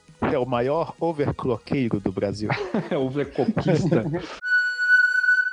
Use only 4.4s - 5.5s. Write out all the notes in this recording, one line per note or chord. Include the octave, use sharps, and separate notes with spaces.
F#6